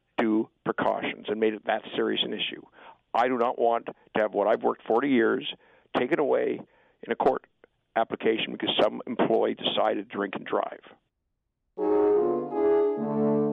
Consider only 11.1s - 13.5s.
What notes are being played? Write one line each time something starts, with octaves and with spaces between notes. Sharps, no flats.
F#3 D#4 G4 G#4
D3 B3 F4
D4 E4 G#4
D3 A3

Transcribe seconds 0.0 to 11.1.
due precautions and made it that serious an issue. I do not want to have what I've worked 40 years taken away in a court application because some employee decided to drink and drive